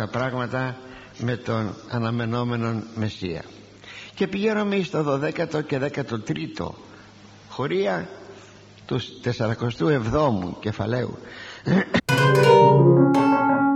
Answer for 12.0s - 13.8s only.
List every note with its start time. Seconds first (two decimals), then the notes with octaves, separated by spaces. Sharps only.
12.09 C#3 B4
12.18 C5
12.26 G3
12.35 B4
12.43 G3 A#4
12.61 C#3
12.79 F3
12.97 C#4
13.14 C#4 A4
13.32 C#4
13.49 C#4